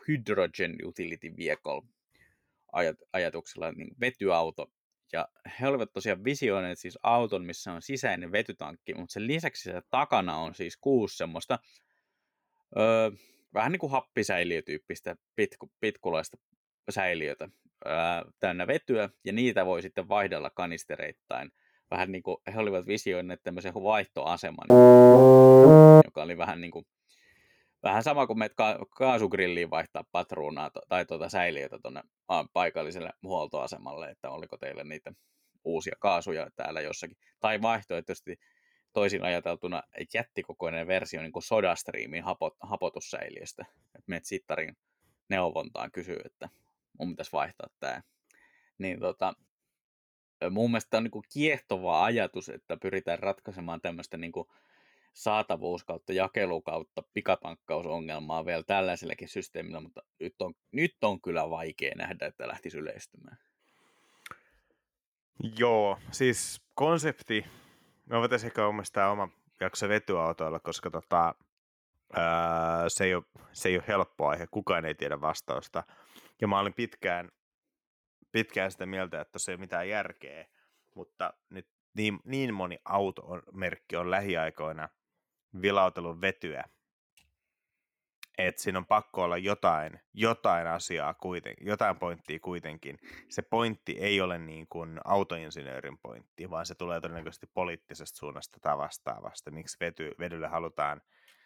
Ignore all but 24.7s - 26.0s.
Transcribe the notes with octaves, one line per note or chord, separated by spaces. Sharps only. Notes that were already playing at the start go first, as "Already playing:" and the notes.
Already playing: B2
C3
D#3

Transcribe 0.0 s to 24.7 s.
Hydrogen Utility Vehicle ajat, ajatuksella niin vetyauto. Ja he olivat tosiaan visioineet siis auton, missä on sisäinen vetytankki, mutta sen lisäksi se takana on siis kuusi semmoista öö, vähän niin kuin happisäiliötyyppistä pitku, pitkulaista säiliötä öö, täynnä vetyä, ja niitä voi sitten vaihdella kanistereittain. Vähän niin kuin he olivat visioineet tämmöisen vaihtoaseman,